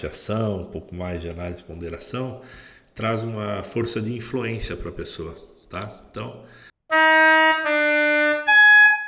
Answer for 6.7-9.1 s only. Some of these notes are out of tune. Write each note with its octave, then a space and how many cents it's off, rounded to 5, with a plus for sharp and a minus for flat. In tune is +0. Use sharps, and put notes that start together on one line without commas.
D#4 +30
D4 +30
G#5 +20